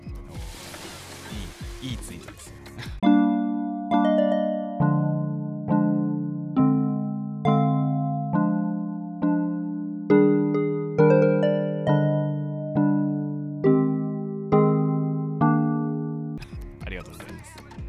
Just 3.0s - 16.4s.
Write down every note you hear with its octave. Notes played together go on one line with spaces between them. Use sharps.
G3 A#3 D4 F5
G3 A#3 D4 F5
D#5
D5
D#5
D3 F3 G#3 D4
D3 F3 G#3 D4
D3 G#3 C4
D3 G#3 C4 F5
F3 G#3 D4
F3 G#3 D4
D#3 G3 D4 G#4
G#4
D#3 G3 D4 A#4
C5
A#4
D5
D3 G3 D4 D#5
D3 G3 D4
D#3 G#3 C4 G4
D#3 G#3 C4 G#4
D#3 A#3 D4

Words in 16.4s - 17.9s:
ありがとうございます、